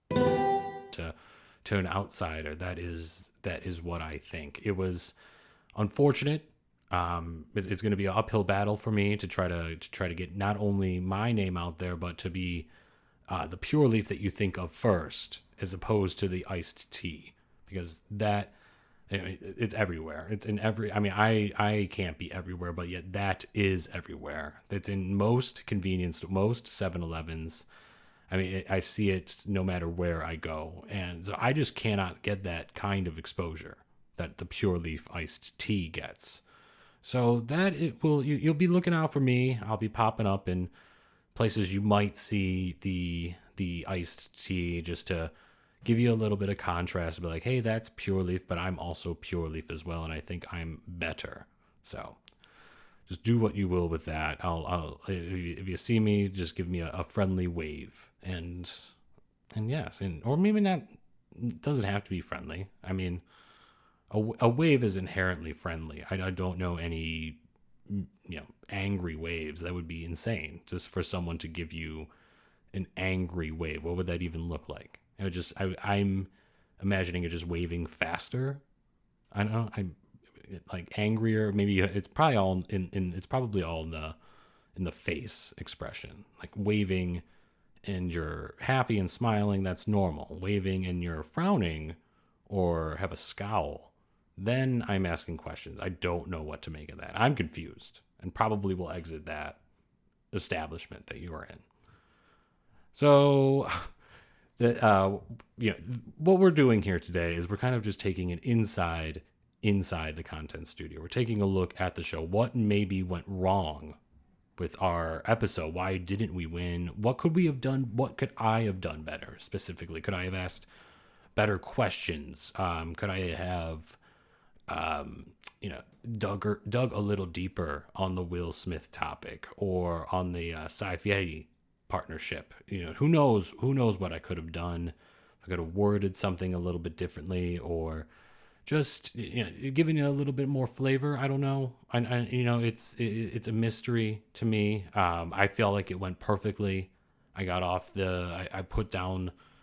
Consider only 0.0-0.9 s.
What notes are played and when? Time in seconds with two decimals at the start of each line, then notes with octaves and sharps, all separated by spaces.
0.11 B4
0.16 B3
0.21 B4
0.26 G4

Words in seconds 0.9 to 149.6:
to to an outsider, that is that is what I think. It was unfortunate. Um, it, it's going to be an uphill battle for me to try to to try to get not only my name out there, but to be uh, the pure leaf that you think of first, as opposed to the iced tea, because that it's everywhere. It's in every. I mean, I I can't be everywhere, but yet that is everywhere. That's in most convenience, most 7-Elevens. I mean, I see it no matter where I go, and so I just cannot get that kind of exposure that the pure leaf iced tea gets. So that it will you, you'll be looking out for me. I'll be popping up in places you might see the the iced tea just to give you a little bit of contrast be like hey that's pure leaf but i'm also pure leaf as well and i think i'm better. So just do what you will with that. I'll, I'll if you see me just give me a, a friendly wave. And and yes and or maybe not doesn't have to be friendly. I mean a, a wave is inherently friendly. I, I don't know any you know angry waves that would be insane just for someone to give you an angry wave. What would that even look like? I would just I, i'm imagining it just waving faster. I don't know i'm like angrier maybe it's probably all in, in it's probably all in the in the face expression. Like waving and you're happy and smiling that's normal. Waving and you're frowning or have a scowl then I'm asking questions. I don't know what to make of that. I'm confused and probably will exit that establishment that you are in. So, the uh, you know what we're doing here today is we're kind of just taking it inside inside the content studio. We're taking a look at the show. What maybe went wrong with our episode? Why didn't we win? What could we have done? What could I have done better specifically? Could I have asked better questions? Um, could I have um, you know, dug or, dug a little deeper on the Will Smith topic or on the uh, Sci partnership. You know, who knows? Who knows what I could have done? I could have worded something a little bit differently, or just you know, giving it a little bit more flavor. I don't know. I, I you know, it's it, it's a mystery to me. Um, I feel like it went perfectly. I got off the. I, I put down